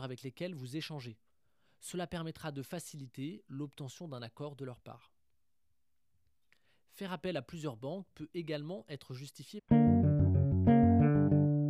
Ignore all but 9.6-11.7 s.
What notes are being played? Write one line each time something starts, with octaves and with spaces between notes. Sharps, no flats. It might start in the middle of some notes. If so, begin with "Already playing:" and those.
D3 A#3
F#2
D3
F#2
C#3
F#2
C#3 A#3
F#2
D3
G2
D3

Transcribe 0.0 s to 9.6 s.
avec lesquels vous échangez. Cela permettra de faciliter l'obtention d'un accord de leur part. Faire appel à plusieurs banques peut également être justifié